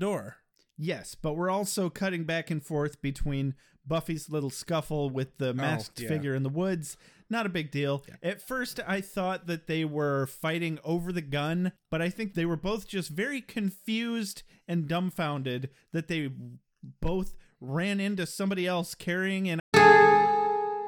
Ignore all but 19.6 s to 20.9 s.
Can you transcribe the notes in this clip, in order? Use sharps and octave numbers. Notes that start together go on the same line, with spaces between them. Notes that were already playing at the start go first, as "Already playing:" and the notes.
G#4 A4